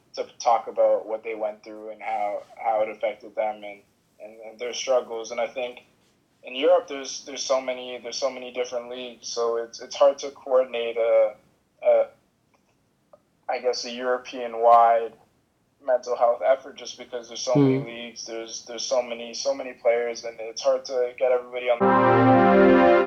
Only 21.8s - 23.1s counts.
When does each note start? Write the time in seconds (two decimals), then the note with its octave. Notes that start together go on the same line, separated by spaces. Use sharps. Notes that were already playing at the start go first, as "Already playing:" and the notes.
Already playing: A#2 G3 C4
22.28 G3 C4 F4